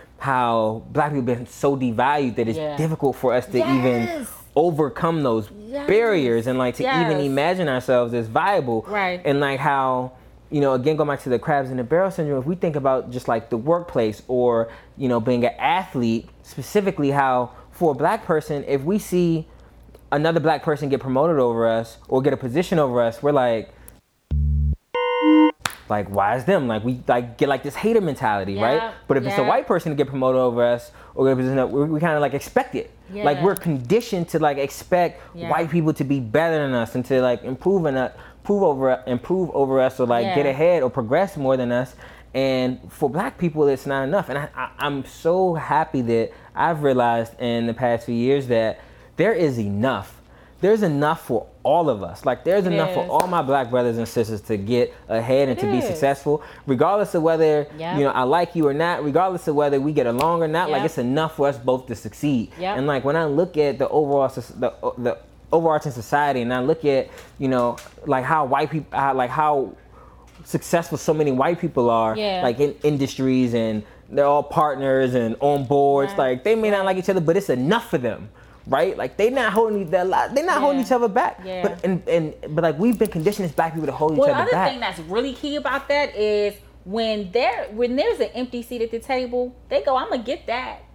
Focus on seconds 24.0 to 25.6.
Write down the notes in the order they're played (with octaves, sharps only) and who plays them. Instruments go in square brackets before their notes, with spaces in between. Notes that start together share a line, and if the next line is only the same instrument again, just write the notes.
[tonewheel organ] D2
B4 A#5 C6
[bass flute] D#4